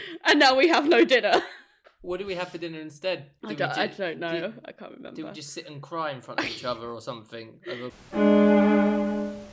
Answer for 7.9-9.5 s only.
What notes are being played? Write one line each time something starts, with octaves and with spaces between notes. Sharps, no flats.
G#3 D4